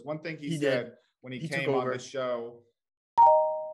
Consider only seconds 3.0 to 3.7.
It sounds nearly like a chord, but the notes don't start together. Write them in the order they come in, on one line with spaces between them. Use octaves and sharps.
A#5 G5 D#5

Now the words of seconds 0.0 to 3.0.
One thing he, He said did. When he, He came on the show